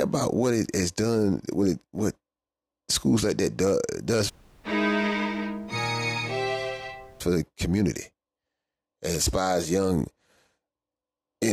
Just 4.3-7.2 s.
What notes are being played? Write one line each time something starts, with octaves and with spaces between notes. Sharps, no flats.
G#3 D#4 E4 A#4
A#2 D#3 A#4 G#5 D#6 C#7
G4 C5 E5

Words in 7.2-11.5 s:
for the community. It inspires young you